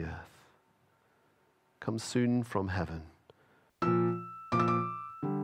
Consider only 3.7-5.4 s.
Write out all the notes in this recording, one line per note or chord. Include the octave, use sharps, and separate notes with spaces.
A#2 F3 E6
A#2 F3 D6
E6
D6
D3 G3